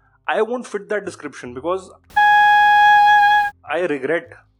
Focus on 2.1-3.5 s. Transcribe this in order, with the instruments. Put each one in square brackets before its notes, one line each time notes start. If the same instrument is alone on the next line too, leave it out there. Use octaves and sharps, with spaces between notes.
[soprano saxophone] G#5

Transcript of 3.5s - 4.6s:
I regret